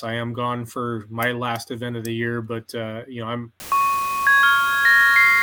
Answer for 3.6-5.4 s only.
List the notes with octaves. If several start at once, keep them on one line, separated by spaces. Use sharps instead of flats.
C#6
G#6
F6
A#6
C7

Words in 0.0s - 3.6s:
I am gone for my last event of the year, but uh, you know, I'm